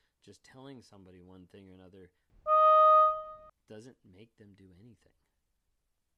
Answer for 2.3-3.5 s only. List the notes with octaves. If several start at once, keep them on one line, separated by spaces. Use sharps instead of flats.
D#5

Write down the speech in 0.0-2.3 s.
just telling somebody one thing or another